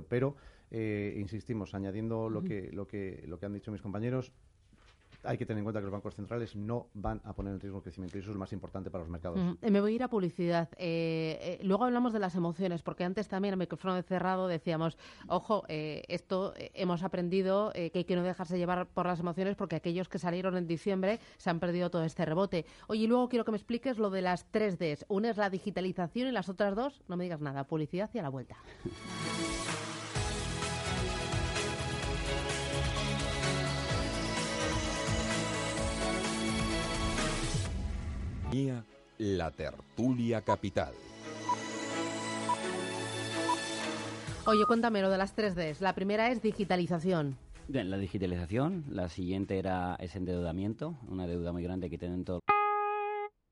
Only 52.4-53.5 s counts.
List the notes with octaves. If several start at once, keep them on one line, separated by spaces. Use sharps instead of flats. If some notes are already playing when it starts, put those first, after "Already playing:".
G#4